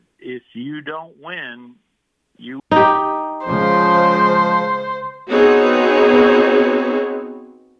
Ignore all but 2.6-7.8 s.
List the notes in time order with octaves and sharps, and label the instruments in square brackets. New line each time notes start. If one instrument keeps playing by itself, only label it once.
[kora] D#4 G4
[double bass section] C#3 G#3 [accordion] F3 [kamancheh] C5
[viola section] B3 C4 D#4 F#4 G#4 C#5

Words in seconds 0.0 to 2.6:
if you don't win, you